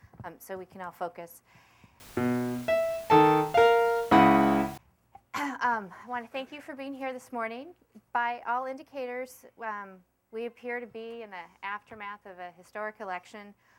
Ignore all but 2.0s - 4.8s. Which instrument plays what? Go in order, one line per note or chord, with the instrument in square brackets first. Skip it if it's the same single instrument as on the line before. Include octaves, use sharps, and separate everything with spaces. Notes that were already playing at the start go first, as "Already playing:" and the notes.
[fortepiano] B2
E5
D#3 A4 A5
A#4 F5
C#2 C#3 E4 F#5 B5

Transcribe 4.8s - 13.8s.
Um, I want to thank you for being here this morning. By all indicators, um, we appear to be in the aftermath of a historic election,